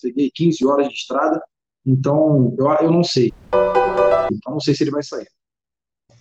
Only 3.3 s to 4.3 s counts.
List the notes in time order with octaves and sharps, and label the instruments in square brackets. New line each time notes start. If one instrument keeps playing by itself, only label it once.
[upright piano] F#3 B4 D5
G4 B4
F#3
B4 D5
E5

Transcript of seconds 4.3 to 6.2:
Então não sei se ele vai sair.